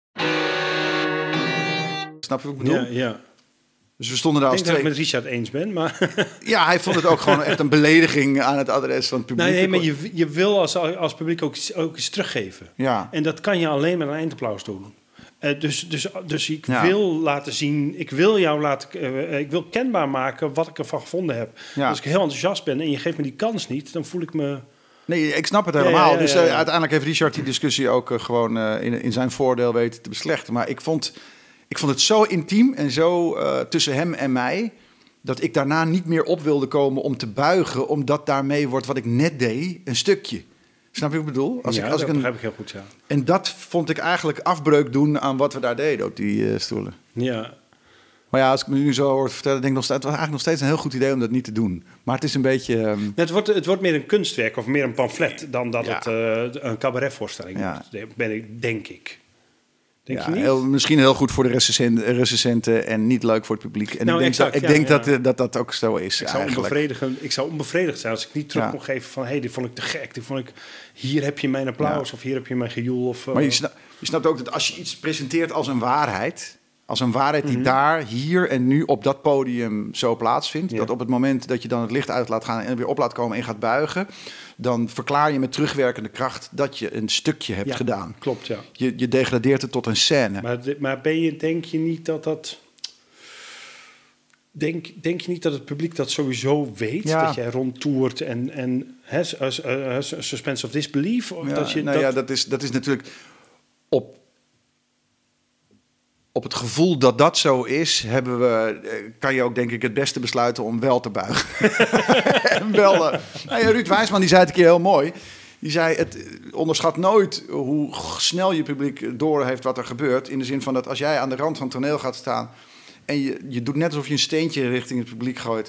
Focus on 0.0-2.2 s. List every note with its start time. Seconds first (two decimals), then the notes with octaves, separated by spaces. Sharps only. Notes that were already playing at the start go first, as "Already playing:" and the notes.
0.20 D#3 F3 G3 F#4 B4 C#5 G#5
1.34 F2 C3 E3 G4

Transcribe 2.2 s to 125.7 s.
Snap je wat ik bedoel? ja, ja. Dus we stonden daar Ik als denk dat ik met Richard eens ben, maar... Ja, hij vond het ook gewoon echt een belediging aan het adres van het publiek. nee, nee, maar je, je wil als, als publiek ook, ook iets teruggeven. Ja. En dat kan je alleen met een eindapplaus doen. Eh, dus, dus, dus ik Ja. wil laten zien, ik wil jou laten, eh, ik wil kenbaar maken wat ik ervan gevonden heb. Ja. Als ik heel enthousiast ben en je geeft me die kans niet, dan voel ik me. Nee, ik snap het helemaal. ja, Dus eh, uiteindelijk heeft Richard die discussie ook gewoon in, in zijn voordeel weten te beslechten. Maar ik vond, ik vond het zo intiem en zo eh, tussen hem en mij. dat ik daarna niet meer op wilde komen om te buigen. omdat daarmee wordt wat ik net deed een stukje. Snap je wat ik bedoel? Als ja, ik, als dat ik een, begrijp ik heel goed, ja. en dat vond ik eigenlijk afbreuk doen aan wat we daar deden op die eh, stoelen. Ja, Maar ja, als ik me nu zo hoor vertellen, denk ik nog steeds, het was eigenlijk nog steeds een heel goed idee om dat niet te doen. Maar het is een beetje. ehm, het, wordt, het wordt meer een kunstwerk of meer een pamflet dan dat Ja. het eh, een cabaretvoorstelling Ja. wordt. Ben ik, denk ik. Denk ja, je niet? heel- misschien heel goed voor de recensenten, en niet leuk voor het publiek. En Nou, ik denk, exact, dat, ik ja, denk ja. Dat, eh, dat dat ook zo is Ik zou, onbevredigend, ik zou onbevredigd zijn als ik niet terug kon geven van... hé, hey, dit vond ik te gek, dit vond ik... hier heb je mijn applaus of hier heb je mijn gejoel. Of, eh, Maar je snapt, je snapt ook dat als je iets presenteert als een waarheid... als een waarheid Mhm. die daar, hier en nu op dat podium zo plaatsvindt... Ja. dat op het moment dat je dan het licht uit laat gaan en weer op laat komen en gaat buigen... dan verklaar je met terugwerkende kracht dat je een stukje hebt ja, gedaan. Klopt, ja. Je, je degradeert het tot een scène. Maar, maar ben je, denk je niet dat dat... Denk, denk je niet dat het publiek dat sowieso weet? Ja. Dat jij rondtoert en... en hè, eh, s- suspense of disbelief? Of Ja, dat je, nou dat, ja, dat is, dat is natuurlijk op, op het gevoel dat dat zo is, hebben we, eh, kan je ook denk ik het beste besluiten om wel te buigen. en wel, eh, nou ja, Ruud Wijsman die zei het een keer heel mooi. Die zei, het eh, onderschat nooit hoe snel je publiek door heeft wat er gebeurt. In de zin van dat als jij aan de rand van het toneel gaat staan... en je, je doet net alsof je een steentje richting het publiek gooit...